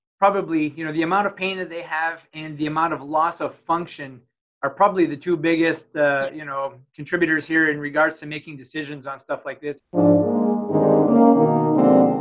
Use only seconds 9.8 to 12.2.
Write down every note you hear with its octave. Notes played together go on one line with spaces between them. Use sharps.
G#2 F3 D4
G#3 A#3
G2 D3 D#3 G#3 C4 D#4
A#3 C#4
B2 D#3 A#3 D#4
B2 D3 F3 G#3 A#3 C4